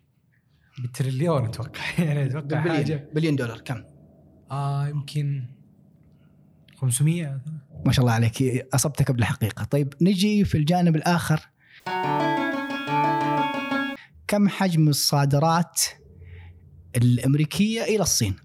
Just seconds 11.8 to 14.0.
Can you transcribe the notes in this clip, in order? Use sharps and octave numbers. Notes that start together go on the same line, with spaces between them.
F#3
D3
E4
C#4
C#4
C#4
D3
E4
D3
C#4
C#4
C#4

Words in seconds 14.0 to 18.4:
كم حجم الصادرات الأمريكية إلى الصين